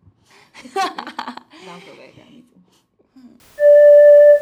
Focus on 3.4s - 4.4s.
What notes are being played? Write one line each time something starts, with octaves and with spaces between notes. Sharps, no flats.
D5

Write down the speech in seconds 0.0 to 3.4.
don't feel bad, got me too.